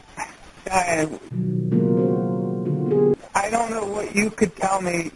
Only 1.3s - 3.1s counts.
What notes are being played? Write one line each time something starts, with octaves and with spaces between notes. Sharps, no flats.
B2 D#3 F3 F#3
C#3 F#3 G#3 A#3 B3 F4
C#4 F#4 C5
D3 F4 F#4
B3 G4 G#4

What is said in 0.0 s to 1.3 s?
I,